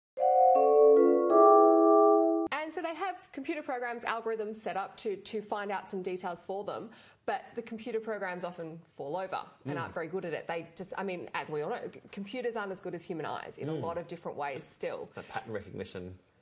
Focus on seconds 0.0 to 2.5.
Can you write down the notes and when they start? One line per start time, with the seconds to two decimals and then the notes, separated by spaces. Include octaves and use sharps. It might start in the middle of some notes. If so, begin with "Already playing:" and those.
0.17 C5 D5 F5 F#5
0.55 C#4 A4 D5 C#6
0.96 F4 B4
1.30 E4 G#4 E5 G5 D6